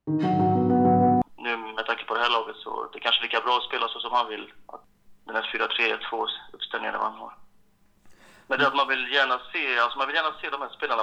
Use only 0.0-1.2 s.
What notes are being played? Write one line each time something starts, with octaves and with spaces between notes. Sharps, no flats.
D#3
F#3
F#3
B3
B3
F#3
B3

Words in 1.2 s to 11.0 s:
nu med tanke på det här laget så det är kanske lika bra att spela så som han vill. Den här 4-3-2 uppställningen han har. Men det att man vill gärna se, alltså man vill gärna se de här spelarna